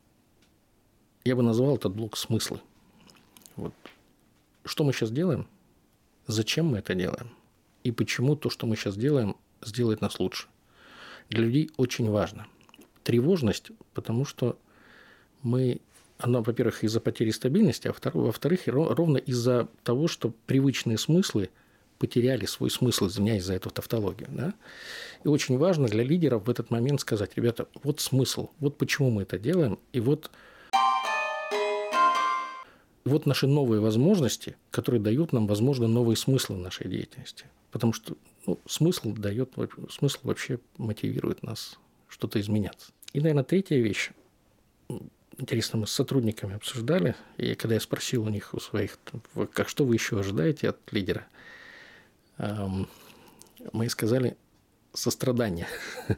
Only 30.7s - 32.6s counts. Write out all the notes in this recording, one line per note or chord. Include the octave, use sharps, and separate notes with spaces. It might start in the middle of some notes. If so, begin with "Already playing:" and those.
G5 A#5 C6 D6
D5 D#5 A5
G#4 D#5 B5
D#4 C5 F5 C6
C5 C#6 D6